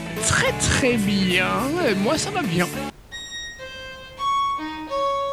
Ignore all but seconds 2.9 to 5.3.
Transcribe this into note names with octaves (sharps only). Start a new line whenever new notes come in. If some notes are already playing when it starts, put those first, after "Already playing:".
A#6
C5
C#6
D#4
C#5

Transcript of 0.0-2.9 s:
très très bien. Moi, ça va bien.